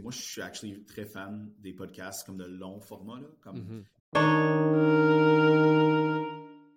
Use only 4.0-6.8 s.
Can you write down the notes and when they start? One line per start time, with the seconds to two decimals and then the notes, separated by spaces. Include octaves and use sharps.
4.15 D#3 D4 D#4 C#5
4.77 A#4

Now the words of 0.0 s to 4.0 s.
moi, je suis actually très fan des podcasts comme de long format, là, comme mm-hmm